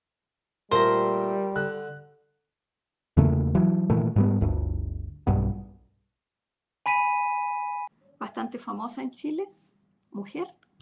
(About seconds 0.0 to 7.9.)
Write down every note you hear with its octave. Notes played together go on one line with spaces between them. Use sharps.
A#2 G3 A3 A#4 C5 A#5
D3 F#6
E2 C#3 A3 A#3
E3 F#3
A#2 D#3 E3 A3
G#2 G3 B3
G1 D2
B1 G2 B3
G#5 B5 B6 D#7